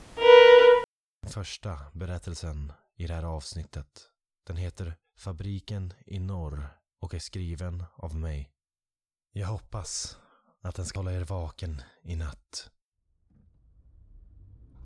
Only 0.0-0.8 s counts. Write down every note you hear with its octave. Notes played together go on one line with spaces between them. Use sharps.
A#4 B4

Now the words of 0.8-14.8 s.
Första berättelsen i det här avsnittet. Den heter Fabriken i norr och är skriven av mig. Jag hoppas att den ska hålla er vaken i natt.